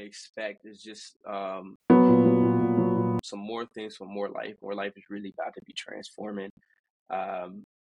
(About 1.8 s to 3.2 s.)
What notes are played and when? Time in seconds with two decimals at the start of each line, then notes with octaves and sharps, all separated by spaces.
1.90 F#3 B3
2.08 A#2
2.25 F#3
2.43 A#2
2.60 A#2
2.77 F#3
2.96 A#2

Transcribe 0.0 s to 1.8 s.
expect is just um,